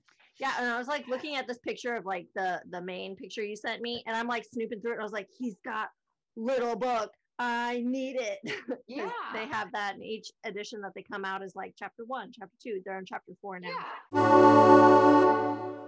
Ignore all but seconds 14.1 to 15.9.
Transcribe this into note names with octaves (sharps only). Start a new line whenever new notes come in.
A2 D4 F#4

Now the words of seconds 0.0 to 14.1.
Yeah, and I was like looking at this picture of like the the main picture you sent me, and I'm like snooping through it. And I was like, he's got little book I need it. Yeah. they have that in each edition that they come out as like chapter one, chapter two. They're on chapter four now. Yeah.